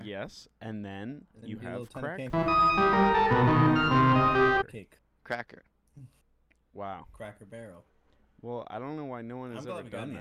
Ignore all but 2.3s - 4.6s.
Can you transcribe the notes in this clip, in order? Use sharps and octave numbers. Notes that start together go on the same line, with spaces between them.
E3
D#6
G3
A#4
A4
B2
D#3
F6
C3
D#5
G4